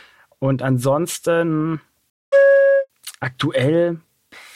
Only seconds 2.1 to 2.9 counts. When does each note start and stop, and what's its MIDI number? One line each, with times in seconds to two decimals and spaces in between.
2.33 2.79 73